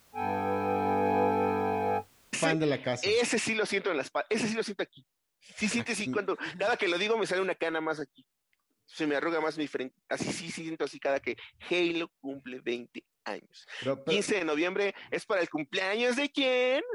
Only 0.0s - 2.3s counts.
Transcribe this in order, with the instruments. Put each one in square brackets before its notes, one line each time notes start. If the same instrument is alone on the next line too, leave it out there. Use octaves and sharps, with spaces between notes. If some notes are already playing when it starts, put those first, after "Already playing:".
[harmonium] G2 B3 A4 G5 G#5